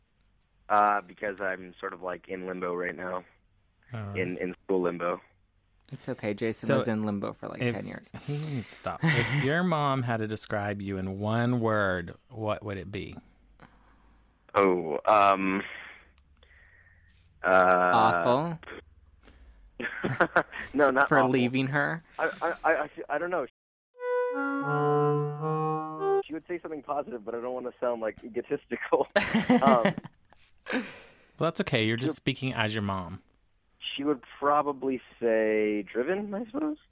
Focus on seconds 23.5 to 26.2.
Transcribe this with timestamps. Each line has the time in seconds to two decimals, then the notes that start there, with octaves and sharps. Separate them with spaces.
23.97 B4
24.33 C#4
24.64 D3
25.39 D#3
26.00 G4